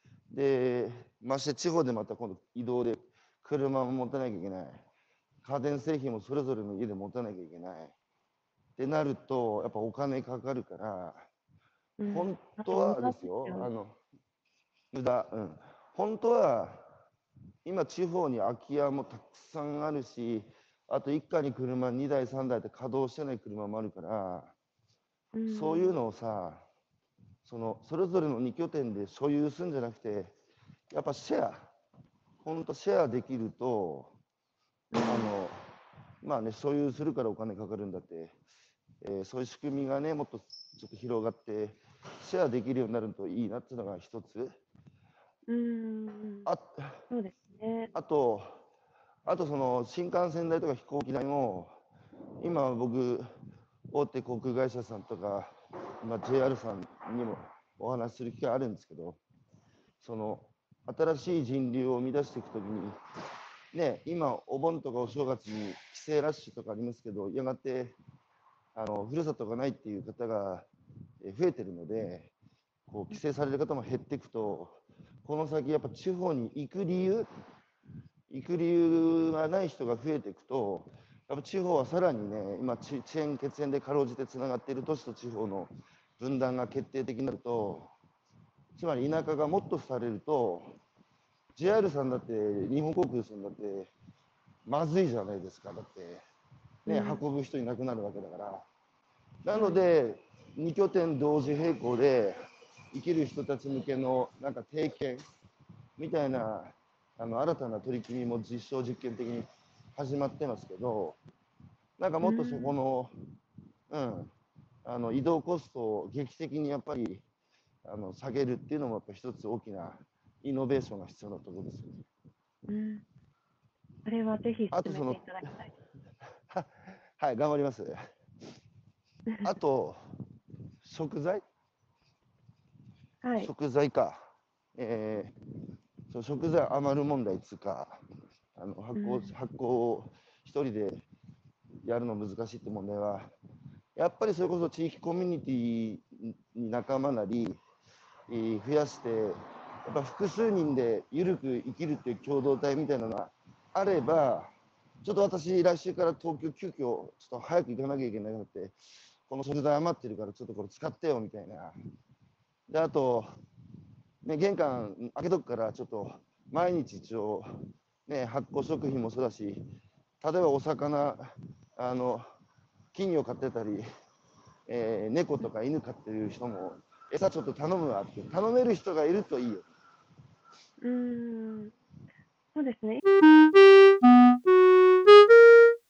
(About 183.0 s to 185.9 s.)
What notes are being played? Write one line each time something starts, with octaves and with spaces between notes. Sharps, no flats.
G4
D#4
G4
B3
F#4
G#4
A#4